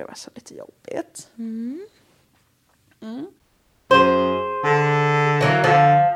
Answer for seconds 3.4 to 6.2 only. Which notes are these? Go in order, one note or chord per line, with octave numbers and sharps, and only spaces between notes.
F#2 G#4 C5
D3
E3 F#3 A#3
D3 F3